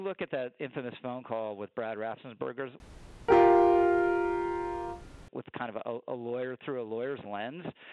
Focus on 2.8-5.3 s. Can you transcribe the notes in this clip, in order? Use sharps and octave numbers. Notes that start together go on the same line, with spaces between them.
F4 G4 A#4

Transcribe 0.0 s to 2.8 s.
look at that infamous phone call with Brad Raffensperger